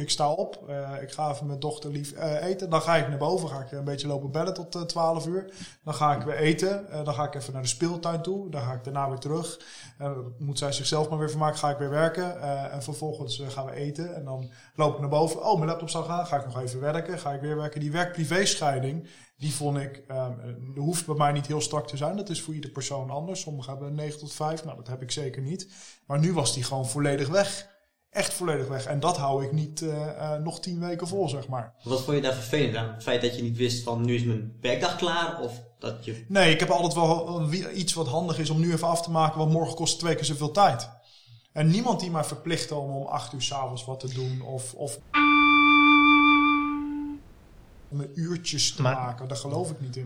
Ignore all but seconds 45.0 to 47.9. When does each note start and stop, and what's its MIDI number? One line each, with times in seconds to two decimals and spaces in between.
45.15 47.12 62
45.15 46.83 86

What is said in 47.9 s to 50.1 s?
me uurtjes te Maar- maken. Daar geloof ik niet in.